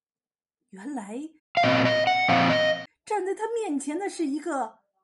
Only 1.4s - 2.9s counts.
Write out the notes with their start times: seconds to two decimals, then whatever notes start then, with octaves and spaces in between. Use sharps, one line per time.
1.57 F5
1.63 A#2 F#3 C4 D#5
1.85 D#5
2.07 F#5
2.28 A#2 F3 C4 F5
2.50 D#5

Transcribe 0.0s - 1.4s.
原来